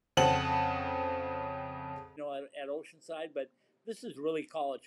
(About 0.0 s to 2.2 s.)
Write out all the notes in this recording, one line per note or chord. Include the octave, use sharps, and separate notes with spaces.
F2 C#3 C4 F#5 A5 F#7